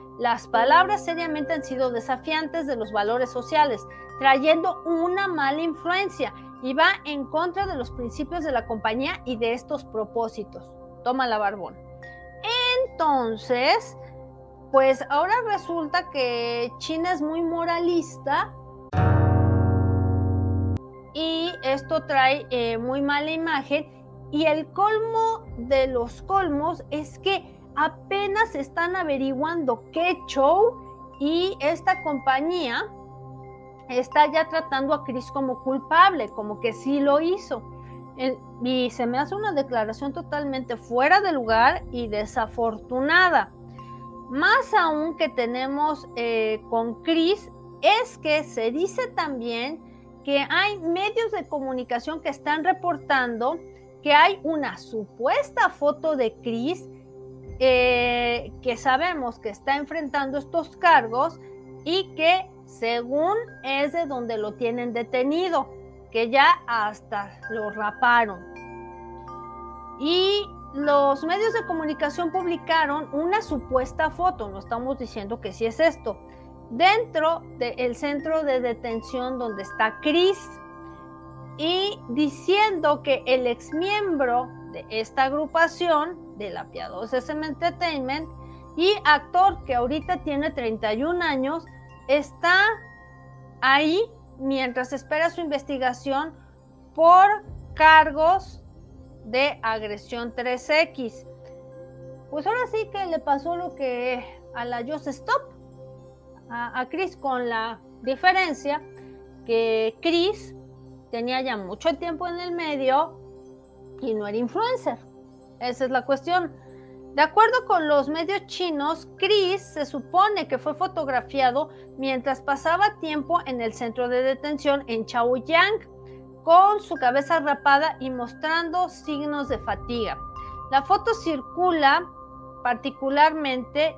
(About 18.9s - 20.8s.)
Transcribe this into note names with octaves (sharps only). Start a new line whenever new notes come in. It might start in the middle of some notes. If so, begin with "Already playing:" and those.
D#1 F#2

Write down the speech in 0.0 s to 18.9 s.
las palabras seriamente han sido desafiantes de los valores sociales, trayendo una mala influencia y va en contra de los principios de la compañía y de estos propósitos. Toma la barbón. Entonces, pues ahora resulta que China es muy moralista